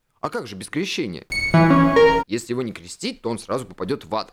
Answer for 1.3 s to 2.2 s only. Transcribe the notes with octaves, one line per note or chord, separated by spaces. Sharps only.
C#7
E3
C#4
A#4